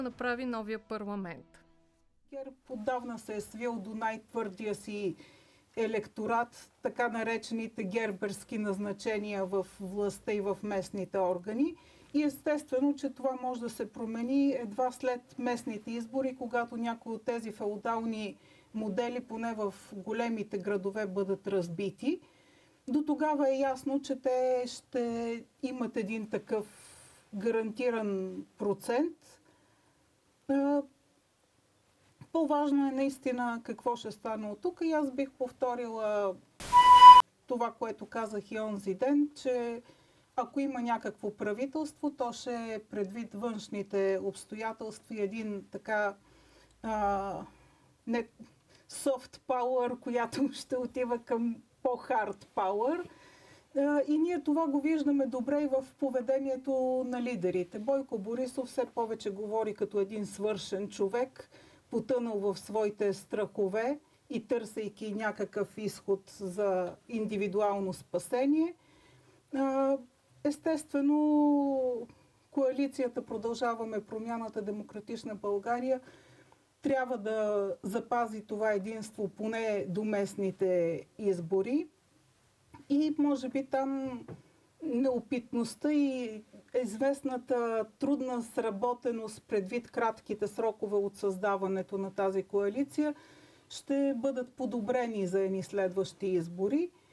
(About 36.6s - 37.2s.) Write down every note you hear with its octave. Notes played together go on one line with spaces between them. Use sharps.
B5
B5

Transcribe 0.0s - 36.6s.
направи новия парламент. ГЕРБ подавна се е свил до най-твърдия си електорат, така наречените герберски назначения в властта и в местните органи. И естествено, че това може да се промени едва след местните избори, когато някои от тези феодални модели, поне в големите градове, бъдат разбити. До тогава е ясно, че те ще имат един такъв гарантиран процент. По-важно е наистина какво ще стане от тук. И аз бих повторила